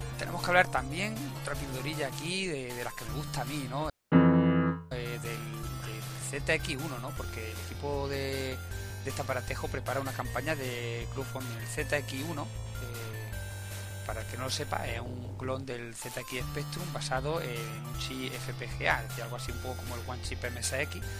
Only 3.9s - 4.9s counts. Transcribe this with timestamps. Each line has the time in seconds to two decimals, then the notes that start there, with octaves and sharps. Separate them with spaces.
4.12 F2 E3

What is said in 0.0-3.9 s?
tenemos que hablar también, otra pildorilla aquí, de, las que me gusta a mí, ¿no?